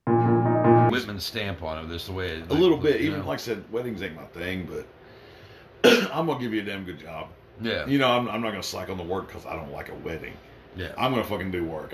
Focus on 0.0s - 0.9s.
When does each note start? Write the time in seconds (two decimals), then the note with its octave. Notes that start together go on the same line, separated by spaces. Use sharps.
0.07 A#2
0.26 A#2
0.45 D#4
0.64 A#2